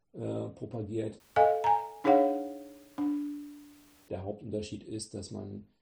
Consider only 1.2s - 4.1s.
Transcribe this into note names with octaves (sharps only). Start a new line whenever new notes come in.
A4 D#5 F5 G#5
G#5 A#5
D4 D#4 G#4 C#5 F5 F#5
D4